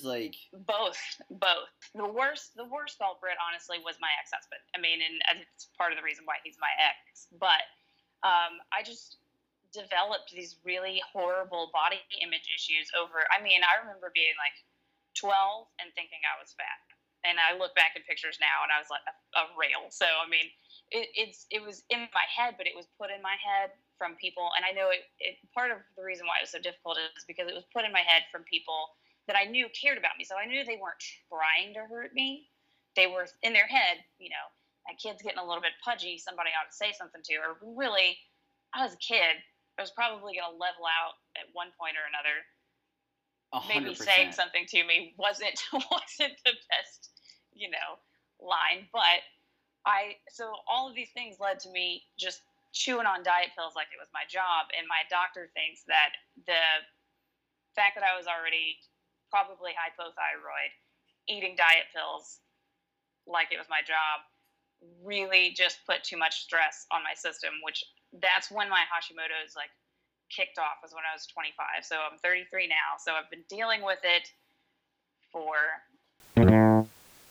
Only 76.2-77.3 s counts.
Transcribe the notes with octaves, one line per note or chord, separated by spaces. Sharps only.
A#2
F#2
A2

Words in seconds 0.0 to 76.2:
Like both, both. The worst, the worst culprit, honestly, was my ex-husband. I mean, and it's part of the reason why he's my ex. But um, I just developed these really horrible body image issues over. I mean, I remember being like 12 and thinking I was fat. And I look back at pictures now and I was like a, a rail. So, I mean, it, it's, it was in my head, but it was put in my head from people. And I know it, it, part of the reason why it was so difficult is because it was put in my head from people that I knew cared about me. So I knew they weren't trying to hurt me. They were in their head, you know, that kid's getting a little bit pudgy. Somebody ought to say something to Or Really, I was a kid. I was probably going to level out at one point or another. 100%. Maybe saying something to me wasn't wasn't the best, you know, line. But I so all of these things led to me just chewing on diet pills like it was my job. And my doctor thinks that the fact that I was already probably hypothyroid, eating diet pills like it was my job, really just put too much stress on my system, which that's when my Hashimoto's like kicked off was when I was 25. So I'm 33 now. So I've been dealing with it for